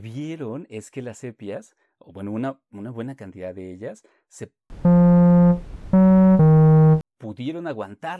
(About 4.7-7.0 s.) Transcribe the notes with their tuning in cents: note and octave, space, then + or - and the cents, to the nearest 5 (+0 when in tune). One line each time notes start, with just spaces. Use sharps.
F3 +5
F#3 +30
D#3 +10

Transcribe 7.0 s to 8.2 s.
pudieron aguantar